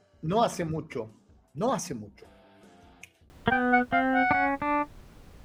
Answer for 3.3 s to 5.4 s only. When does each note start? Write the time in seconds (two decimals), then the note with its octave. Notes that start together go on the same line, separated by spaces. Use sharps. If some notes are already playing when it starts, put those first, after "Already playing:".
3.48 A#3
3.51 B3 G5
3.73 F#5
3.93 C4 F5
4.14 F#5
4.31 D4
4.34 C#4
4.62 D4